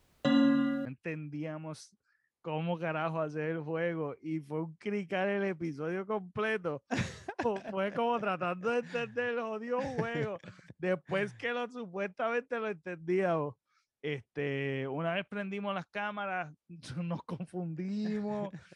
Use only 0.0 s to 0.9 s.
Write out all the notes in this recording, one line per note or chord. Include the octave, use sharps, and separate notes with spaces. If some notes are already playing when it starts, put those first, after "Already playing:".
D3 A#3 C#4 C#5